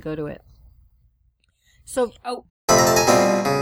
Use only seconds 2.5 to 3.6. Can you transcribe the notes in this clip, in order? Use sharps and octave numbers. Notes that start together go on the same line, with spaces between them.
F2 C3 F3 A3 B5
A#5
A5
G#5 A#5
B2 G3 C4 F4
C#3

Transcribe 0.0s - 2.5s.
go to it, so Oh,